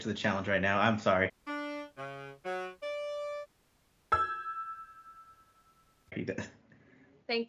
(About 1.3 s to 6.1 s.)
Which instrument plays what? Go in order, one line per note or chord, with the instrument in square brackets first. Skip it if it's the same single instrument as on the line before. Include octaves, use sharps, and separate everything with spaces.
[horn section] D4
C#3
F#3
D5
[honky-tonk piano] E6 G6 G#6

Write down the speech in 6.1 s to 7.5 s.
he does. Thank